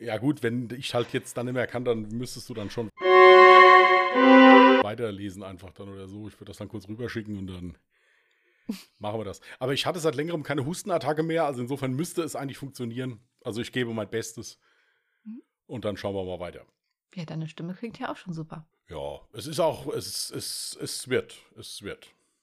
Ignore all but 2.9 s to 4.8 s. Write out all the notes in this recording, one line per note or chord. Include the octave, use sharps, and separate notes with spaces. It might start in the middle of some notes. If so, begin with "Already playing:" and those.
F#4 C#5 C6
C4 G4 B4